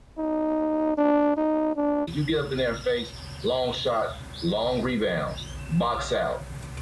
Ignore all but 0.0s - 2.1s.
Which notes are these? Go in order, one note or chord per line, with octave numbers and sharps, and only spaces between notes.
D#4
D4
D#4
D4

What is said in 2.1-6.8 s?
You get up in their face, long shot, long rebounds, box out.